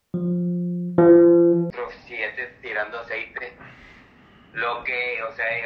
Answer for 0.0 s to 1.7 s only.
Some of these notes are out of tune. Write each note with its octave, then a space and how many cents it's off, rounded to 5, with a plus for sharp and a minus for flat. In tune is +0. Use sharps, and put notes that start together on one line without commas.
F3 +10
F3 -35